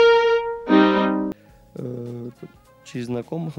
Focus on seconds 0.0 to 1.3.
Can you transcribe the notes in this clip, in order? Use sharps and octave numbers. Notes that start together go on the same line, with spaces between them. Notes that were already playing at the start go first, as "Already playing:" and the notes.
Already playing: A#4
G3 C4 D#4